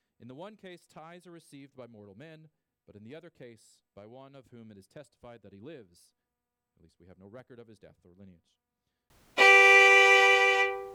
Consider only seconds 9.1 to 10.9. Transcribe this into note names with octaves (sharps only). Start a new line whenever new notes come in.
G4 B4